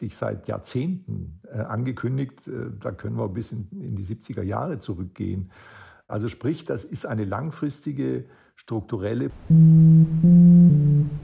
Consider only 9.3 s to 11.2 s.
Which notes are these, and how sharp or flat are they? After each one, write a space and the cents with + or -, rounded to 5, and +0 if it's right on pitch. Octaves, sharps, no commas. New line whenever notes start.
E3 -40
F3 -5
D3 -10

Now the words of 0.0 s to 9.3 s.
sich seit Jahrzehnten äh, angekündigt. Äh, da können wir bis in, in die 70er Jahre zurückgehen. Also sprich, das ist eine langfristige, strukturelle,